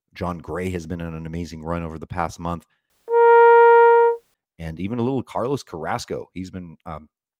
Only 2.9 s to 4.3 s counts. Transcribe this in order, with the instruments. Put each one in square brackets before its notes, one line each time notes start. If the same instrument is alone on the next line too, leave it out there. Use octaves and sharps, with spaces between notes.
[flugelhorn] A#4